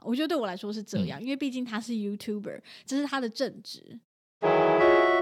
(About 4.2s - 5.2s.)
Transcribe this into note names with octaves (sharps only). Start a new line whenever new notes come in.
D#3 E3 F#3 E4 G#4
F4 F#4 C#5 D#5 E5